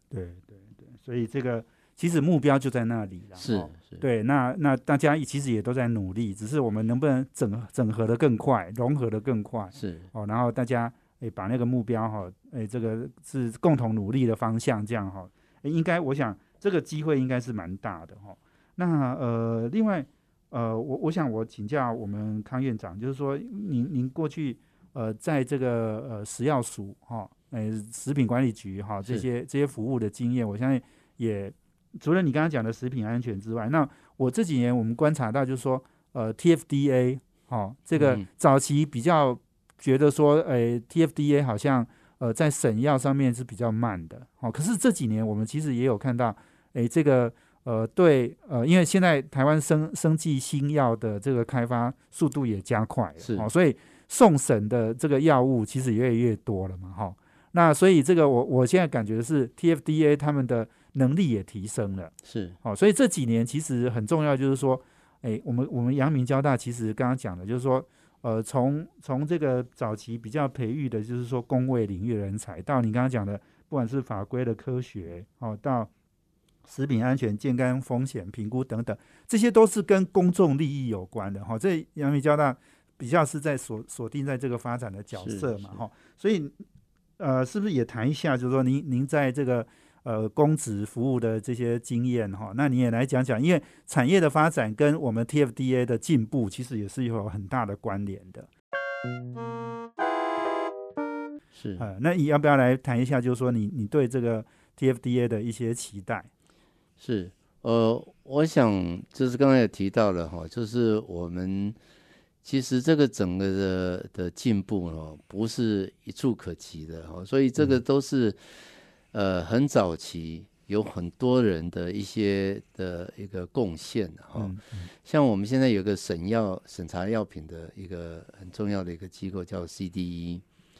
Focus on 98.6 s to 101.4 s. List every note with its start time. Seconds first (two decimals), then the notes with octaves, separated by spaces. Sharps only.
98.73 C#5 F5 G6
99.04 B2
99.35 A#3
99.99 E4 F4 G#4 B4 F#5 G5
100.45 G4 B4 D#5
100.97 D4 A#4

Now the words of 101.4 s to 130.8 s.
是呃，那你要不要来谈一下，就是说你你对这个 TFDA 的一些期待？是，呃，我想就是刚才也提到了哈，就是我们其实这个整个的的进步哦，不是一触可及的哈，所以这个都是、呃很早期有很多人的一些的一个贡献哈。嗯像我们现在有个审药审查药品的一个很重要的一个机构叫 CDE，